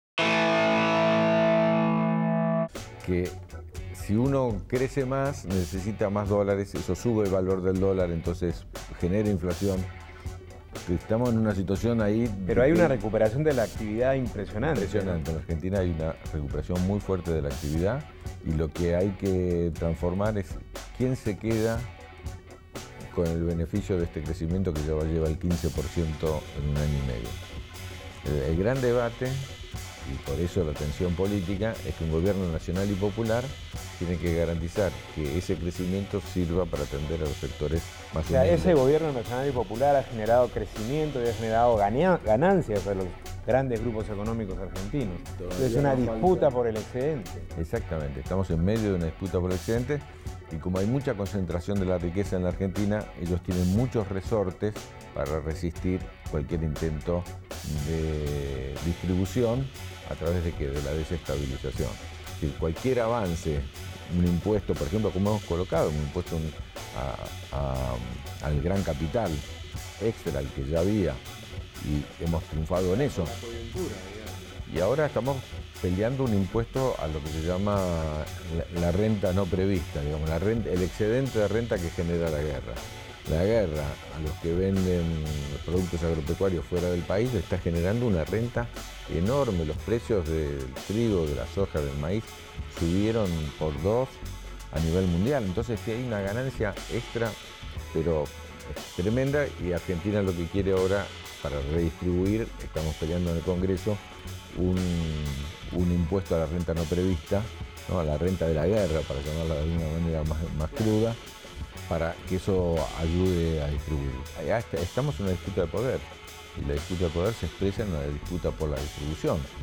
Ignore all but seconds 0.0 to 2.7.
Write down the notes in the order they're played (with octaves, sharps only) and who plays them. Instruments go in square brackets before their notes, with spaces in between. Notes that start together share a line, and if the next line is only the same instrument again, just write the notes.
[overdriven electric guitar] E3 A3